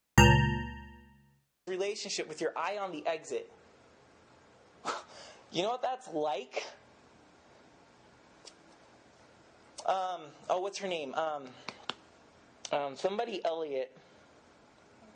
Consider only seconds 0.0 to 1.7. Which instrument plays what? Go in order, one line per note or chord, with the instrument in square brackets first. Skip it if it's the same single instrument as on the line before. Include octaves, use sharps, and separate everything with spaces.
[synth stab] C#2 A#2 A5 A#5 G6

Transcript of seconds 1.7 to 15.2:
relationship with your eye on the exit. you know what that's like? Um, oh, what's her name? Um, um, somebody Elliot.